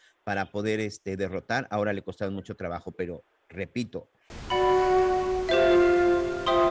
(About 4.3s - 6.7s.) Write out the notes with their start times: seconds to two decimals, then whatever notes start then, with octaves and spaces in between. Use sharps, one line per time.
4.50 F#4 D5 F#5 B5
5.49 F4 G4 C5 E5
6.46 F4 C5 E5 G5 C6 D#6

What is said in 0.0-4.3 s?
para poder este, derrotar, ahora le costaron mucho trabajo, pero repito,